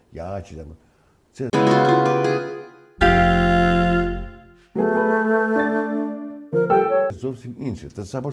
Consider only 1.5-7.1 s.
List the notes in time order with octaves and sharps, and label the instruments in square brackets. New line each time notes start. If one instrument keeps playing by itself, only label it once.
[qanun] C#3 G#3 B3 E4
F4 F#4
E4 F4
G4 B4
G#4
[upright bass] F1 A3 [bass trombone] F3 [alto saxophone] F4 [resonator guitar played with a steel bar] G4 F5
[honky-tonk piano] F#3 B3 G#4 [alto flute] A3
[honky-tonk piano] G#4 B4
D4 A6
[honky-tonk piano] F3 [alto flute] A#4
[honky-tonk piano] G3 A4 E6 [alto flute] G5
[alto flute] C#5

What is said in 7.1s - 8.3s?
зовсім інше. Те саме,